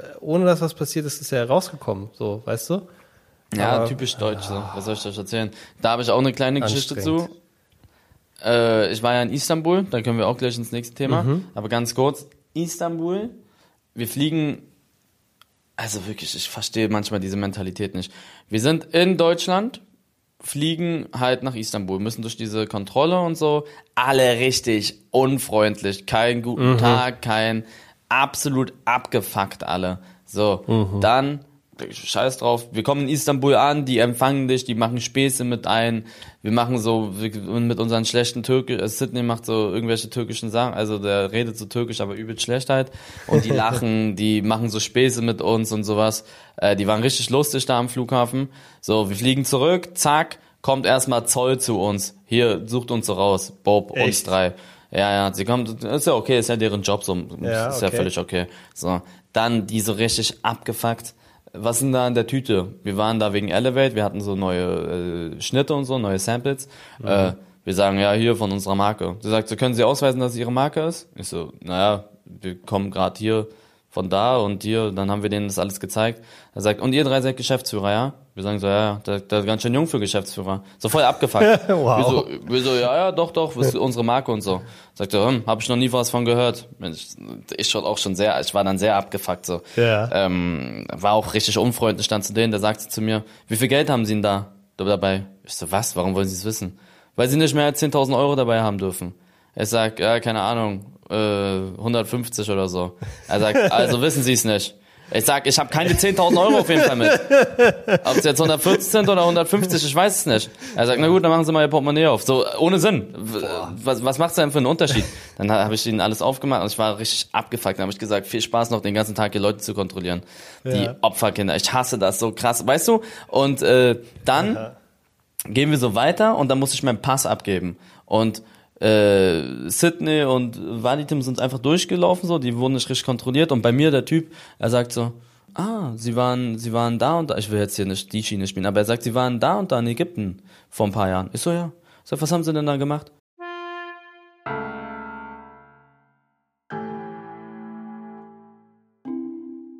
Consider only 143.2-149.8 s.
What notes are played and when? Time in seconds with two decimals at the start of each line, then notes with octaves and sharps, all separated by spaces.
143.38 F4
144.46 C#2 A3
146.70 A2 E3 G4 A4 G#5 G6
149.05 C4 D4 E4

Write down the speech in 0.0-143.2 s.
ohne dass was passiert ist, ist er rausgekommen, so, weißt du? Ja, Aber- typisch deutsch, so. Was soll ich euch erzählen? Da habe ich auch eine kleine Geschichte zu. Äh, ich war ja in Istanbul, da können wir auch gleich ins nächste Thema. Mhm. Aber ganz kurz, Istanbul, wir fliegen, also wirklich, ich verstehe manchmal diese Mentalität nicht. Wir sind in Deutschland, fliegen halt nach Istanbul, müssen durch diese Kontrolle und so, alle richtig unfreundlich, keinen guten Tag, kein absolut abgefuckt alle. So, dann Scheiß drauf, wir kommen in Istanbul an, die empfangen dich, die machen Späße mit ein, wir machen so mit unseren schlechten Türkisch, äh, Sydney macht so irgendwelche türkischen Sachen, also der redet so türkisch, aber übel schlecht halt und die lachen, die machen so Späße mit uns und sowas, äh, die waren richtig lustig da am Flughafen. So, wir fliegen zurück, zack, kommt erstmal Zoll zu uns, hier, sucht uns so raus, Bob, uns Echt? drei. Ja, ja, sie kommt, ist ja okay, ist ja deren Job, so, Ja, ist ja okay. völlig okay. So, dann die so richtig abgefuckt. Was sind da in der Tüte? Wir waren da wegen Elevate, wir hatten so neue äh, Schnitte und so, neue Samples. Äh, wir sagen, ja, hier von unserer Marke. Sie sagt, so können Sie ausweisen, dass es Ihre Marke ist? Ich so, naja, wir kommen gerade hier von da und hier, dann haben wir denen das alles gezeigt. Er sagt, und ihr drei seid Geschäftsführer, ja? Wir sagen so, ja, ja, der, der ist ganz schön jung für Geschäftsführer. So voll abgefuckt. Wow. Wir so, wir so, ja, ja, doch, doch, ist unsere Marke und so. Sagt er, hm, hab ich noch nie was von gehört. Ich, ich schon auch schon sehr, ich war dann sehr abgefuckt so. Ja. Ähm, war auch richtig unfreundlich, stand zu denen, der sagte zu mir, wie viel Geld haben Sie denn da dabei? Ich so, was, warum wollen Sie es wissen? Weil Sie nicht mehr als 10.000 Euro dabei haben dürfen. Er sagt, ja, keine Ahnung, äh, 150 oder so. Er sagt, also wissen Sie es nicht. Ich sag, ich habe keine 10.000 Euro auf jeden Fall mit. Ob es jetzt 140 sind oder 150, ich weiß es nicht. Er sagt, na gut, dann machen Sie mal Ihr Portemonnaie auf. So, ohne Sinn. W- Was, was macht's denn für einen Unterschied? Dann habe ich ihnen alles aufgemacht und ich war richtig abgefuckt. Dann habe ich gesagt, viel Spaß noch den ganzen Tag hier Leute zu kontrollieren. Die Ja. Opferkinder. Ich hasse das so krass, weißt du? Und äh, dann gehen wir so weiter und dann muss ich meinen Pass abgeben. Und äh, Sydney und Valitim sind einfach durchgelaufen, so, die wurden nicht richtig kontrolliert. Und bei mir der Typ, er sagt so, ah, sie waren, sie waren da und da. Ich will jetzt hier nicht die Schiene spielen, aber er sagt, sie waren da und da in Ägypten vor ein paar Jahren. Ich so, ja. Sag, was haben sie denn da gemacht?